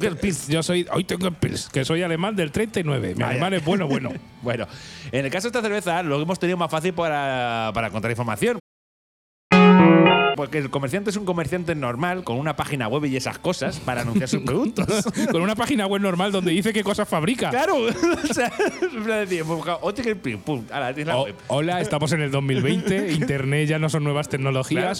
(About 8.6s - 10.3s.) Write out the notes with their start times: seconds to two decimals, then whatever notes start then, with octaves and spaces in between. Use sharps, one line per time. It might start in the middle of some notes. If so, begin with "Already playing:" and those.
9.52 F#3 G#4
9.79 E3
10.06 G#4 F5